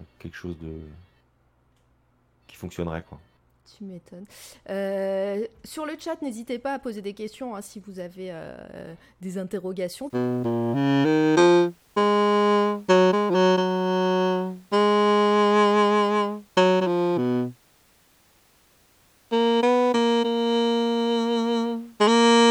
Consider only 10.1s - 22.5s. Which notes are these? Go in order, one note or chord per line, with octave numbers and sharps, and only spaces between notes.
B2
A#2
C#3
D#3
F3
G#3
F#3
G#3
F3
F#3
F#3
G#3
F#3
F#3
F3
B2
A#3
B3
A#3
A#3
G#3
A#3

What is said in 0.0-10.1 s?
quelque chose de qui fonctionnerait quoi. Tu m'étonnes. Euh, sur le chat, n'hésitez pas à poser des questions hein, si vous avez des interrogations.